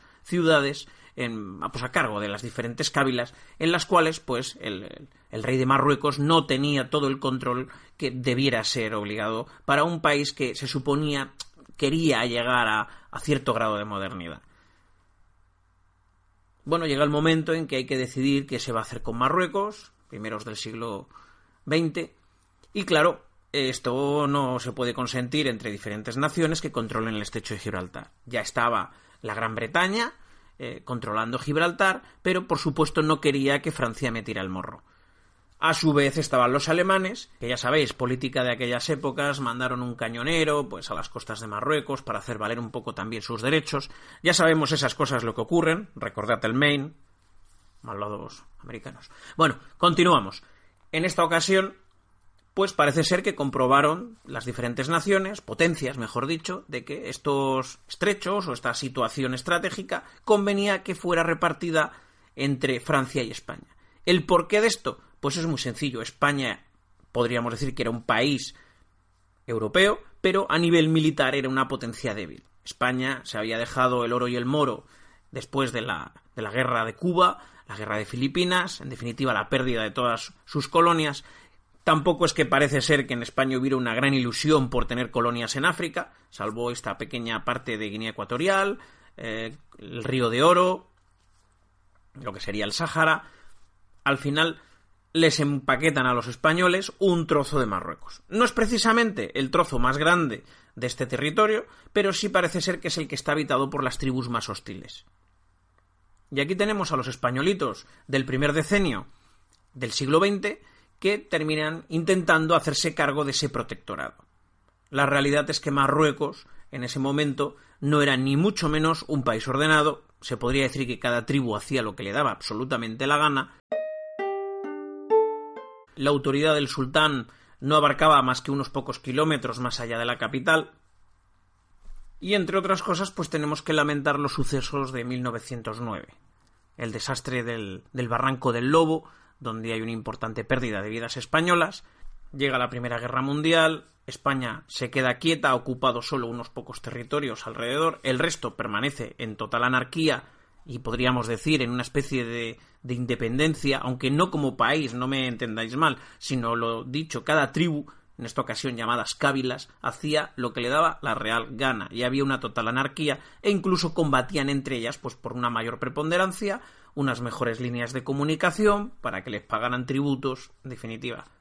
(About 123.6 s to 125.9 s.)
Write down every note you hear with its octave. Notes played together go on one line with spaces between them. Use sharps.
D#5
G4
D4
A4
C5